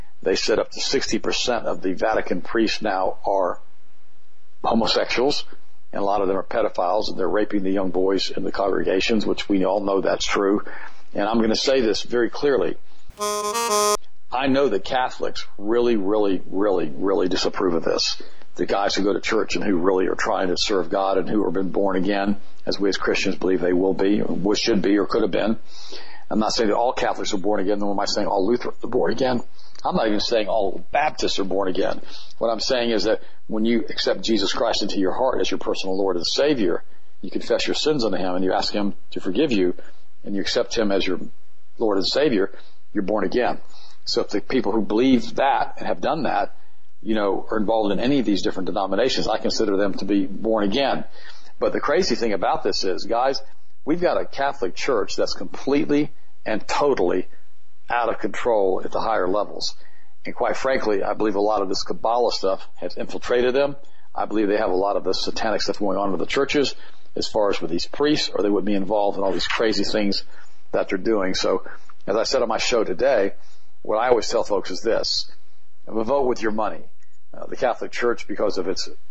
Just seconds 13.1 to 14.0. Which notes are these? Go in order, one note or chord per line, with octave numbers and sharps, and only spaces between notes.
G#3
G#3
A#3
G#3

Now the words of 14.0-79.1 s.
I know that Catholics really, really, really, really disapprove of this. The guys who go to church and who really are trying to serve God and who have been born again, as we as Christians believe they will be, or should be, or could have been. I'm not saying that all Catholics are born again, nor am I saying all Lutherans are born again. I'm not even saying all Baptists are born again. What I'm saying is that when you accept Jesus Christ into your heart as your personal Lord and Savior, you confess your sins unto Him and you ask Him to forgive you and you accept Him as your Lord and Savior, you're born again. So if the people who believe that and have done that, you know, are involved in any of these different denominations, I consider them to be born again. But the crazy thing about this is, guys, we've got a Catholic church that's completely and totally out of control at the higher levels. And quite frankly, I believe a lot of this Kabbalah stuff has infiltrated them. I believe they have a lot of the satanic stuff going on in the churches as far as with these priests, or they would be involved in all these crazy things that they're doing. So, as I said on my show today, what I always tell folks is this: vote with your money. Uh, the Catholic Church, because of its